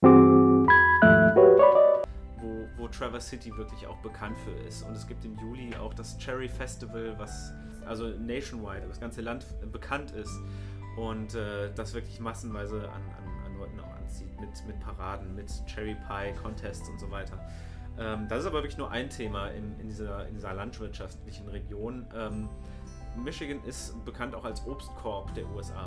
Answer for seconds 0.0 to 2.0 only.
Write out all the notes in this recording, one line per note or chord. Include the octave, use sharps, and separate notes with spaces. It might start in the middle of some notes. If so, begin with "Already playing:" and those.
G2 E3 C4 F#4 G#4 D6
E2 B5 G#6
D#2 G#2 F3 A3 E5 F#6
F#4 G4 B4 C#5
C#5 D5 B5
D5 D#5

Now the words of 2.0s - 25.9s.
wo, wo Traverse City wirklich auch bekannt für ist. Und es gibt im Juli auch das Cherry Festival, was also nationwide, das ganze Land bekannt ist und äh, das wirklich massenweise an, an, an, Leuten auch anzieht, mit, mit Paraden, mit Cherry Pie Contests und so weiter. Ähm, das ist aber wirklich nur ein Thema in, in, dieser, in dieser landwirtschaftlichen Region. Ähm, Michigan ist bekannt auch als Obstkorb der USA.